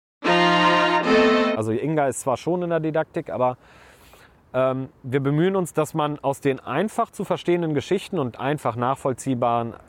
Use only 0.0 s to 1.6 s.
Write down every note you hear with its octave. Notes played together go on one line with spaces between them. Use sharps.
F3 D#4 F4 A#5
A3 B3 C4 A4 D#5